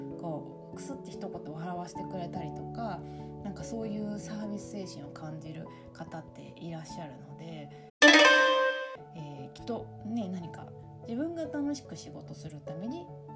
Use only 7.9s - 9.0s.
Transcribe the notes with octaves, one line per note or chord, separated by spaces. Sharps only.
D4
E4
D#4
D5
C5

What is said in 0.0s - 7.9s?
こうクスって一言笑わせてくれたりとかなんかそういうサービス精神を感じる方っていらっしゃるので、